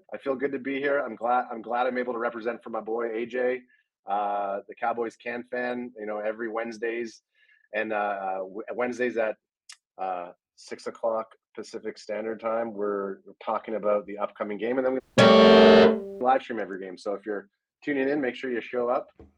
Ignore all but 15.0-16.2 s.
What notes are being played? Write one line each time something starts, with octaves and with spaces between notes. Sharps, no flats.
G3 A3 A#4 C#5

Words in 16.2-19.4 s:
live stream every game. So if you're tuning in, make sure you show up.